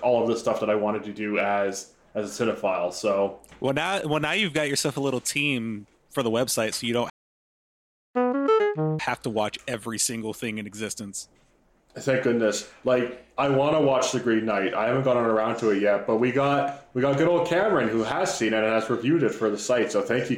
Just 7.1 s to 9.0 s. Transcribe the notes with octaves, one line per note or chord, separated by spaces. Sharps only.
B3
C#4
A4
G#4
D#3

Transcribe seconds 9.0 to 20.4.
have to watch every single thing in existence. Thank goodness. Like I want to watch The Green Knight. I haven't gotten around to it yet, but we got we got good old Cameron who has seen it and has reviewed it for the site. So thank you,